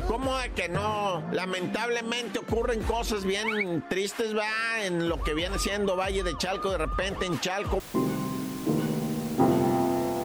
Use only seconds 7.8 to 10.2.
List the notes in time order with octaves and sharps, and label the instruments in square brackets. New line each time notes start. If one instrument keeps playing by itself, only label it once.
[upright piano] D2 C3 D#3 G3 C4 C6
F1 D#2 D#3 A#3
G1 F2 C3